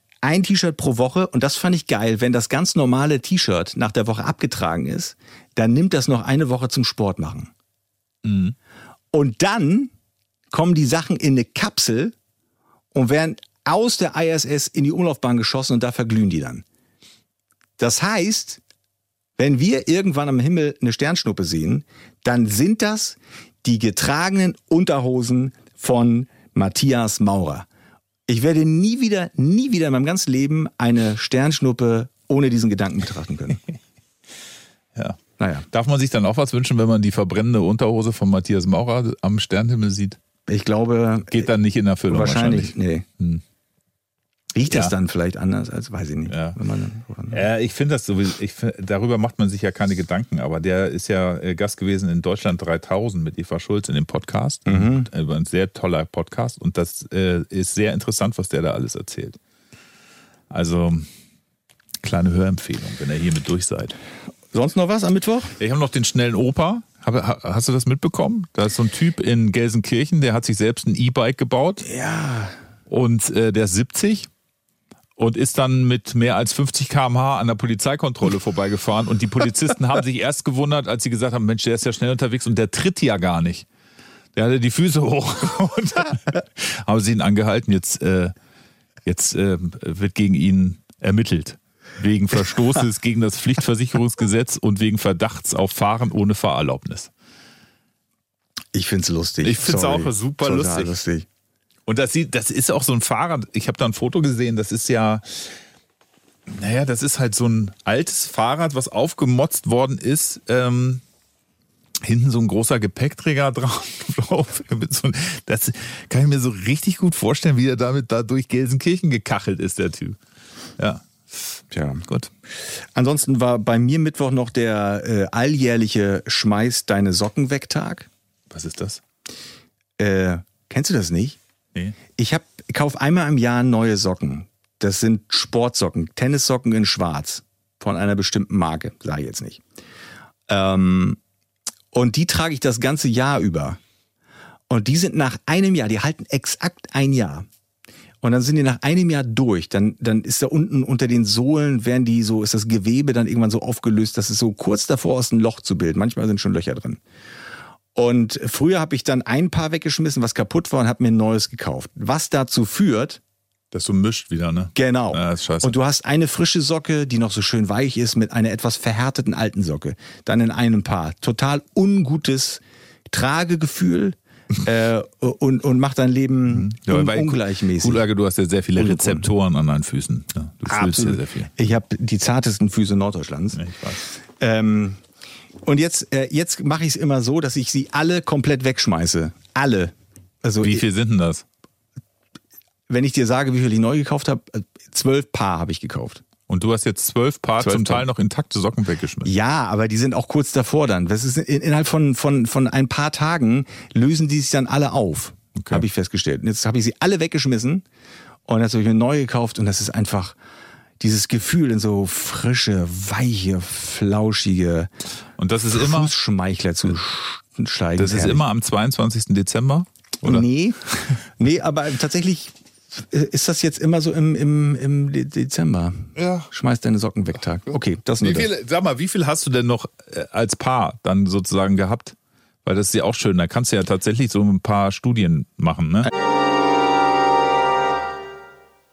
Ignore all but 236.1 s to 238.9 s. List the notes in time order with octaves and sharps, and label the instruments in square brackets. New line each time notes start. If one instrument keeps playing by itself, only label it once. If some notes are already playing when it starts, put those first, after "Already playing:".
[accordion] D2 C#3 G3 G4 A#4 A#5